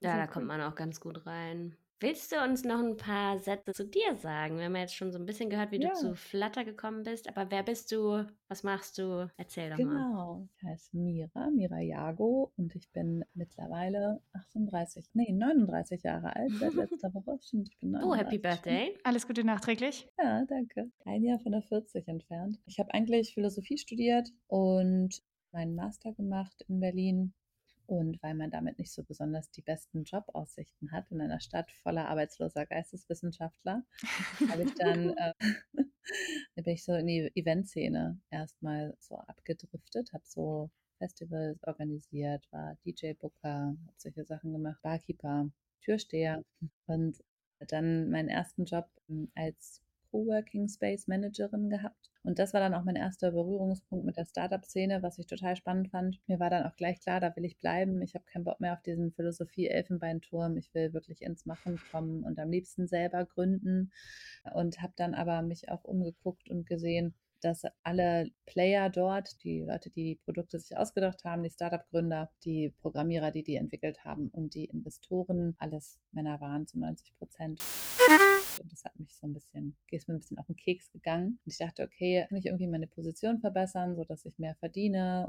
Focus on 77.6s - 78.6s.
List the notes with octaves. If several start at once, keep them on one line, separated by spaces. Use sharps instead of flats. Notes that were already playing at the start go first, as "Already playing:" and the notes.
B4
D#4
G4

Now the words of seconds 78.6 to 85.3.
Und das hat mich so ein bisschen, ist mir ein bisschen auf den Keks gegangen. Und ich dachte, okay, kann ich irgendwie meine Position verbessern, sodass ich mehr verdiene?